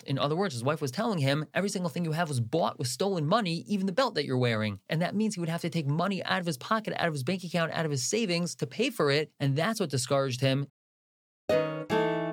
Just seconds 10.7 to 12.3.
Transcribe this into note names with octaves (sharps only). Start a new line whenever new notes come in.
D#3 C#4 B4 D#5
E3 A3 D#4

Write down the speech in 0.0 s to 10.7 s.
In other words, his wife was telling him every single thing you have was bought with stolen money, even the belt that you're wearing, and that means he would have to take money out of his pocket, out of his bank account, out of his savings to pay for it, and that's what discouraged him.